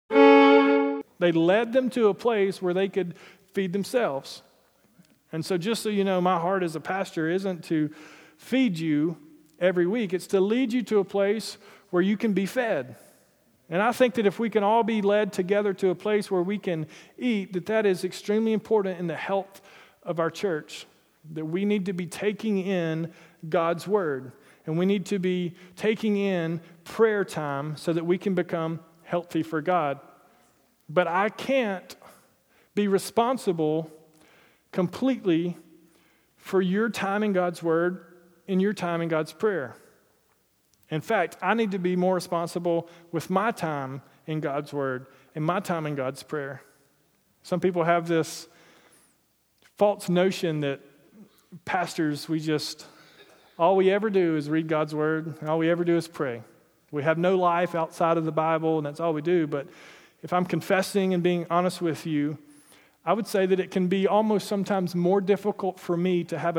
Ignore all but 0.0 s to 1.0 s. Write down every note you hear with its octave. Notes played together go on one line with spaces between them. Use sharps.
C#4 A4